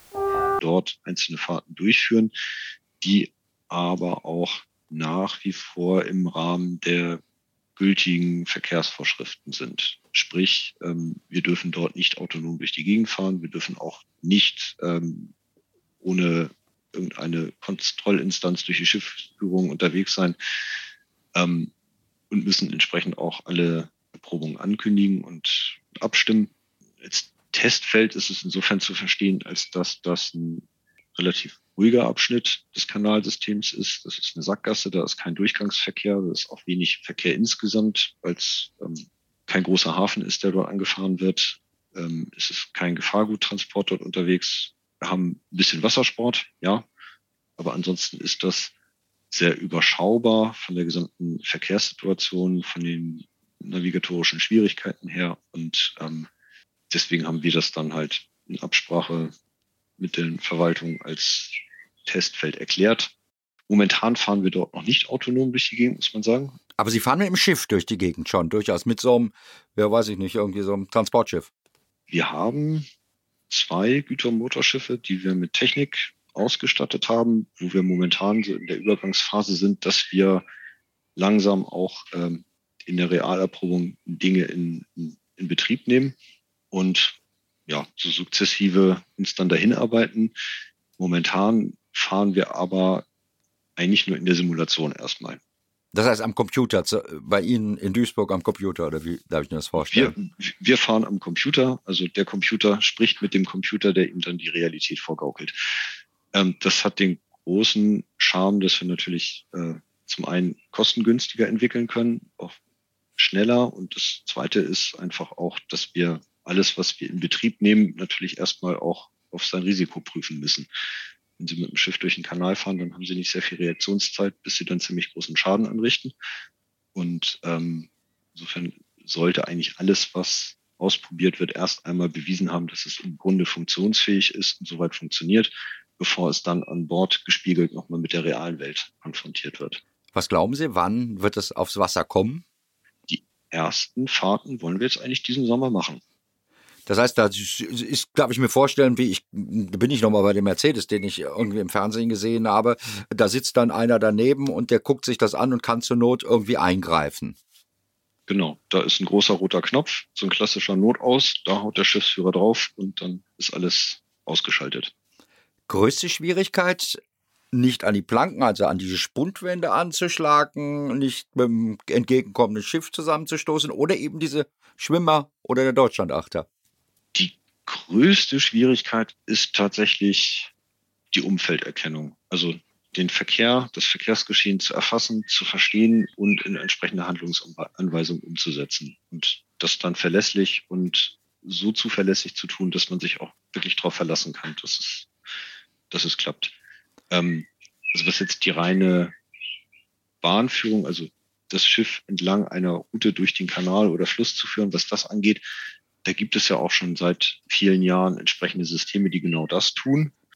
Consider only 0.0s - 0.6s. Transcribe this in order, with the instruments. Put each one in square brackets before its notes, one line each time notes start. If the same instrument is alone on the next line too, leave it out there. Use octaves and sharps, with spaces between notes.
[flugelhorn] G4 [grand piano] G5
[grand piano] F#5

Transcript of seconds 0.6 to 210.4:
dort einzelne Fahrten durchführen, die aber auch nach wie vor im Rahmen der gültigen Verkehrsvorschriften sind. Sprich, ähm, wir dürfen dort nicht autonom durch die Gegend fahren, wir dürfen auch nicht ähm, ohne irgendeine Kontrollinstanz durch die Schiffsführung unterwegs sein ähm, und müssen entsprechend auch alle Erprobungen ankündigen und abstimmen. Als Testfeld ist es insofern zu verstehen, als dass das ein relativ ruhiger Abschnitt des Kanalsystems ist. Das ist eine Sackgasse, da ist kein Durchgangsverkehr, da ist auch wenig Verkehr insgesamt, weil es ähm, kein großer Hafen ist, der dort angefahren wird. Ähm, es ist kein Gefahrguttransport dort unterwegs. Haben ein bisschen Wassersport, ja, aber ansonsten ist das sehr überschaubar von der gesamten Verkehrssituation, von den navigatorischen Schwierigkeiten her. Und ähm, deswegen haben wir das dann halt in Absprache mit den Verwaltungen als Testfeld erklärt. Momentan fahren wir dort noch nicht autonom durch die Gegend, muss man sagen. Aber Sie fahren mit dem Schiff durch die Gegend schon, durchaus mit so einem, wer weiß ich nicht, irgendwie so einem Transportschiff. Wir haben zwei Gütermotorschiffe, die wir mit Technik ausgestattet haben, wo wir momentan so in der Übergangsphase sind, dass wir langsam auch ähm, in der Realerprobung Dinge in, in, in Betrieb nehmen und ja, so sukzessive uns dann dahin arbeiten. Momentan fahren wir aber eigentlich nur in der Simulation erstmal. Das heißt am Computer, bei Ihnen in Duisburg am Computer, oder wie darf ich mir das vorstellen? Wir, wir fahren am Computer, also der Computer spricht mit dem Computer, der ihm dann die Realität vorgaukelt. Ähm, das hat den großen Charme, dass wir natürlich äh, zum einen kostengünstiger entwickeln können, auch schneller. Und das zweite ist einfach auch, dass wir alles, was wir in Betrieb nehmen, natürlich erstmal auch auf sein Risiko prüfen müssen. Wenn Sie mit dem Schiff durch den Kanal fahren, dann haben Sie nicht sehr viel Reaktionszeit, bis Sie dann ziemlich großen Schaden anrichten. Und ähm, insofern sollte eigentlich alles, was ausprobiert wird, erst einmal bewiesen haben, dass es im Grunde funktionsfähig ist und soweit funktioniert, bevor es dann an Bord gespiegelt nochmal mit der realen Welt konfrontiert wird. Was glauben Sie, wann wird es aufs Wasser kommen? Die ersten Fahrten wollen wir jetzt eigentlich diesen Sommer machen. Das heißt, da ist, darf ich mir vorstellen, wie ich, bin ich nochmal bei dem Mercedes, den ich irgendwie im Fernsehen gesehen habe. Da sitzt dann einer daneben und der guckt sich das an und kann zur Not irgendwie eingreifen. Genau, da ist ein großer roter Knopf, so ein klassischer Notaus, da haut der Schiffsführer drauf und dann ist alles ausgeschaltet. Größte Schwierigkeit, nicht an die Planken, also an diese Spundwände anzuschlagen, nicht mit dem entgegenkommenden Schiff zusammenzustoßen oder eben diese Schwimmer oder der Deutschlandachter? Größte Schwierigkeit ist tatsächlich die Umfelderkennung. Also den Verkehr, das Verkehrsgeschehen zu erfassen, zu verstehen und in entsprechende Handlungsanweisungen umzusetzen. Und das dann verlässlich und so zuverlässig zu tun, dass man sich auch wirklich darauf verlassen kann, dass es, dass es klappt. Ähm, also was jetzt die reine Bahnführung, also das Schiff entlang einer Route durch den Kanal oder Fluss zu führen, was das angeht, da gibt es ja auch schon seit vielen Jahren entsprechende Systeme, die genau das tun.